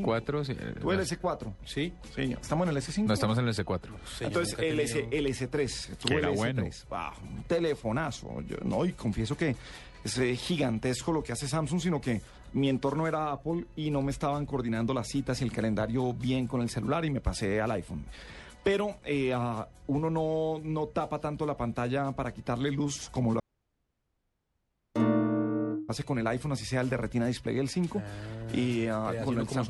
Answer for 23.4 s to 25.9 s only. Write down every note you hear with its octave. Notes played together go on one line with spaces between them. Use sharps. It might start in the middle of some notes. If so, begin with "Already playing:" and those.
A#2 D3 A3 D#4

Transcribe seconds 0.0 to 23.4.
S4, sí, ¿Tú el no. S4? Sí. Sí, estamos en el S5. No estamos en el S4. Entonces, el, S, el S3. tuvo Que era el S3. bueno. Wow, un telefonazo. Yo, no, y confieso que es eh, gigantesco lo que hace Samsung, sino que mi entorno era Apple y no me estaban coordinando las citas y el calendario bien con el celular y me pasé al iPhone. Pero eh, ah, uno no, no tapa tanto la pantalla para quitarle luz como lo